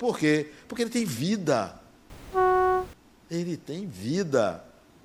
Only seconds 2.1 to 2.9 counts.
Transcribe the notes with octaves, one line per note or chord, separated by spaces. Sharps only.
F#4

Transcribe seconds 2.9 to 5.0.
Ele tem vida.